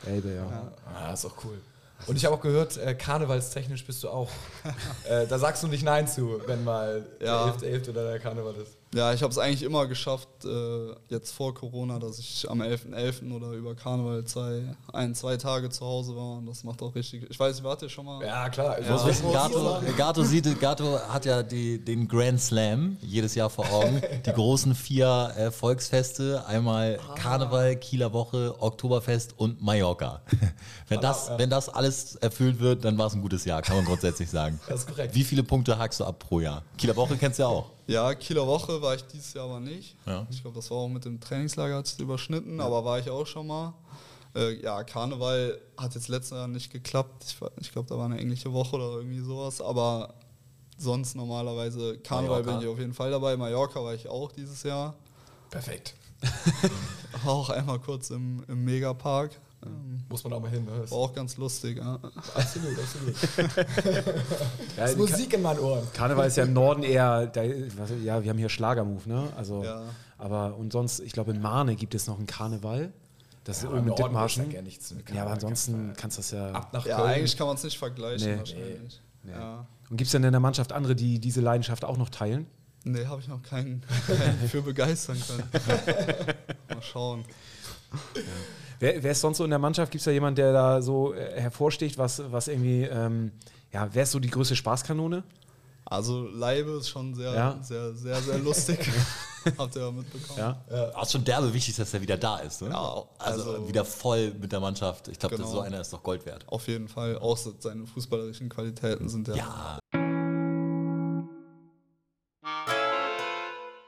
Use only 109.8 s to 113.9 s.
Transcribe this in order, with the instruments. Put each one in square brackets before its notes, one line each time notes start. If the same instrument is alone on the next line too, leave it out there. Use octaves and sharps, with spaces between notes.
[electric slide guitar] E3 C#4
[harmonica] D#3 D6
[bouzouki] C#4 E4 A4 [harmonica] F5 E6
[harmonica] A3 F4 C5
[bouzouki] B4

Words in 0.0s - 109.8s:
Elbe, ja. Ah, ist auch cool. Und ich habe auch gehört, äh, karnevalstechnisch bist du auch. äh, da sagst du nicht Nein zu, wenn mal Ja. der 11. oder der Karneval ist. Ja, ich habe es eigentlich immer geschafft, äh, jetzt vor Corona, dass ich am 11.11. oder über Karneval zwei, ein, zwei Tage zu Hause war und das macht auch richtig. Ich weiß, wart ihr schon mal? Ja, klar. Ich muss wissen, Gato, Gato, sieht, Gato hat ja die, den Grand Slam jedes Jahr vor Augen. Die großen vier äh, Volksfeste, einmal Karneval, Kieler Woche, Oktoberfest und Mallorca. wenn, das, wenn das alles erfüllt wird, dann war es ein gutes Jahr, kann man grundsätzlich sagen. Das ist korrekt. Wie viele Punkte hakst du ab pro Jahr? Kieler Woche kennst du ja auch. Ja, Kieler Woche war ich dieses Jahr aber nicht. Ja. Ich glaube, das war auch mit dem Trainingslager hat es überschnitten, aber war ich auch schon mal. Äh, ja, Karneval hat jetzt letztes Jahr nicht geklappt. Ich, ich glaube, da war eine englische Woche oder irgendwie sowas, aber sonst normalerweise Karneval Mallorca. bin ich auf jeden Fall dabei. Mallorca war ich auch dieses Jahr. Perfekt. Auch einmal kurz im, im Megapark. Ähm, Muss man auch mal hin. Ne? Das war auch ganz lustig. Ja. absolut, absolut. Ja, Musik in meinen Ohren. Karneval ist ja im Norden eher, da, was, ja, wir haben hier Schlagermove, ne? Also, Ja. aber und sonst, ich glaube, in Mahne gibt es noch einen Karneval. Das ist Ja, Dithmarschen. ist da gar nichts mit Ja, aber ansonsten Karneval. kannst du das ja. Ab nach ja, Köln. eigentlich kann man es nicht vergleichen Nee. wahrscheinlich. Ja. Und gibt es denn in der Mannschaft andere, die diese Leidenschaft auch noch teilen? Nee, habe ich noch keinen, keinen für begeistern können. Mal schauen. Wer, wer ist sonst so in der Mannschaft? Gibt es da jemanden, der da so äh, hervorsticht, was, was irgendwie, ähm, ja, wer ist so die größte Spaßkanone? Also Leibe ist schon sehr, Ja. sehr, sehr, sehr lustig. Habt ihr ja mitbekommen. Ja. Aber es ist schon derbe wichtig, dass er wieder da ist. Ne? Ja, also, also- wieder voll mit der Mannschaft. Ich glaube, Genau. so einer ist doch Gold wert. Auf jeden Fall. Auch seine fußballerischen Qualitäten sind ja, Ja.